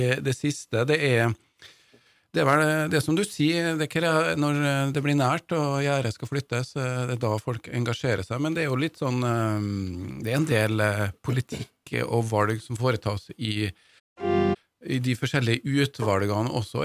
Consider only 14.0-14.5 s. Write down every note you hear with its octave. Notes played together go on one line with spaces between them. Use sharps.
F#2 C#3 E3 G3 B3 F4 G4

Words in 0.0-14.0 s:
det siste. Det er Det er vel det som du sier, det ikke når det blir nært og gjerdet skal flyttes, det er da folk engasjerer seg. Men det er jo litt sånn Det er en del politikk og valg som foretas i,